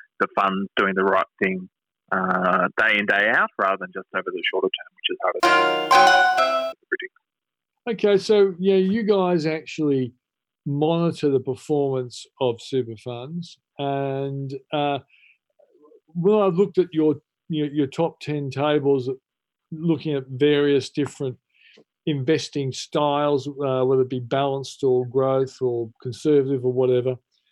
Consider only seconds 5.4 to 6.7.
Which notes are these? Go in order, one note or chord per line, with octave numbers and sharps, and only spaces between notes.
D#3 F#3 F4
F#3 B3 G5 C6
F#5
C4 E5